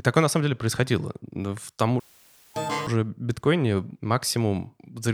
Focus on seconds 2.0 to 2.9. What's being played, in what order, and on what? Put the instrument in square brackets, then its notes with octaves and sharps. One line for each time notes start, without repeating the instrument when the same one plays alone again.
[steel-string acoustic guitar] D#3 [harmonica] A5
[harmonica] D3 C6 [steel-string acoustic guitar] B4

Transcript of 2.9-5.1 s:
же биткоине максимум